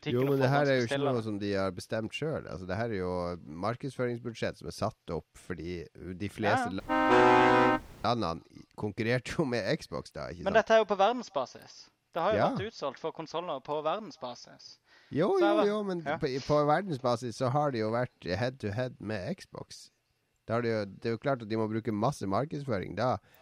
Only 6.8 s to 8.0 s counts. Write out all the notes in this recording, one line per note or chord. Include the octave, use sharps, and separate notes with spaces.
C4 D#4
B2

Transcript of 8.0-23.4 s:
landene konkurrerte jo med Xbox da, ikke sant? Men dette er jo på verdensbasis. Det har jo Ja. vært utsolgt for konsoller på verdensbasis. Jo, jo, jo, men ja. på, på verdensbasis så har det jo vært head to head med Xbox. Det, jo, det er jo klart at de må bruke masse markedsføring da